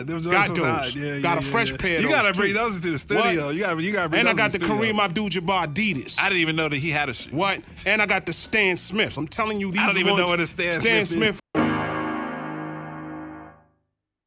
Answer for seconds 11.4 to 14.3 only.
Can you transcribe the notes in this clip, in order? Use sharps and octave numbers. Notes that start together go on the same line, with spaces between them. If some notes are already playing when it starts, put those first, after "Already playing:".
G#1 D#2 D#3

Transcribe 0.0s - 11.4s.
hot. Got those. hot. Yeah, got yeah, a fresh yeah. pair You gotta bring those into the studio. You gotta- you gotta bring And I got the the studio. Kareem Abdul-Jabbar Adidas. I didn't even know that he had a shoe. What? And I got the Stan Smiths. I'm telling you, these I don't even ones- know what a Stan Stan Smith Smith